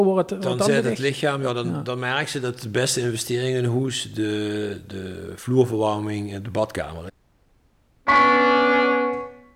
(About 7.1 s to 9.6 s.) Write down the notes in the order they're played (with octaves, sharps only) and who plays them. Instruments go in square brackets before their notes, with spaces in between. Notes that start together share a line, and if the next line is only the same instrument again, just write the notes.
[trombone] B3 [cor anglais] C#4 [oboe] D4 [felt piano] C#6 B6